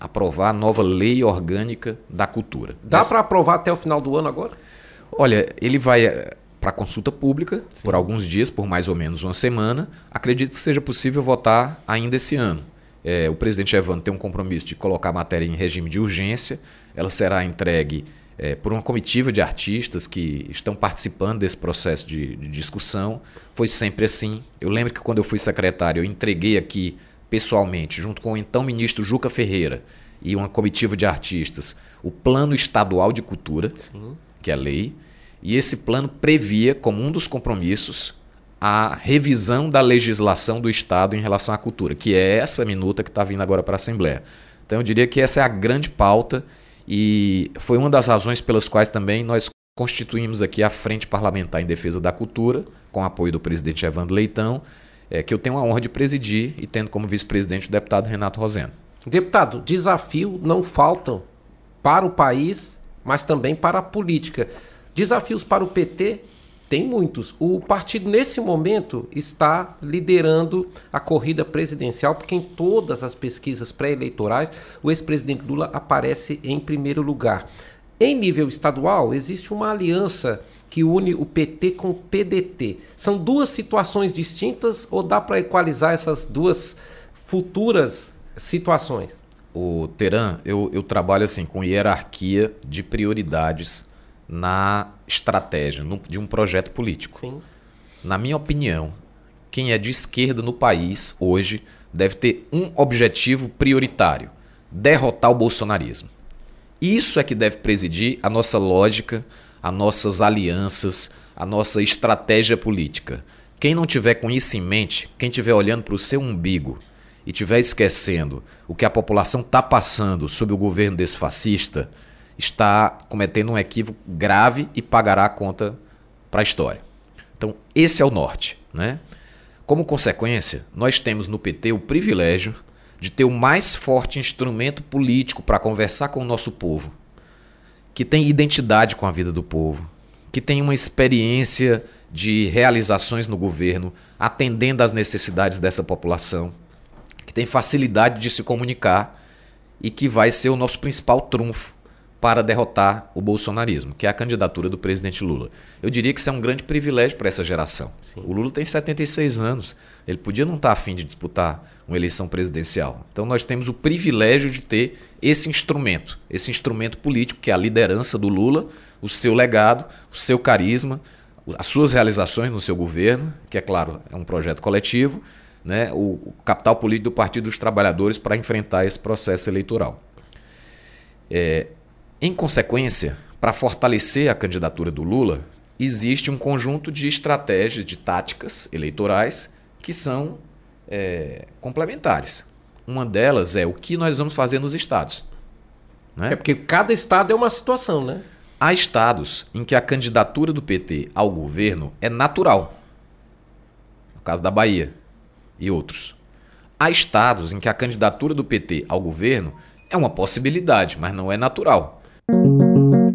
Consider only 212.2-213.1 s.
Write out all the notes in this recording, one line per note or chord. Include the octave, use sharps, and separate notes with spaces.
F#3 A#3
C#3
F#3 A#3
C#3
F#3 A#3